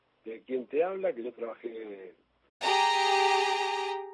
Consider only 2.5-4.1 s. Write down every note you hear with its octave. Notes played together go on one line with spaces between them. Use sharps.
G4 G#4 A#5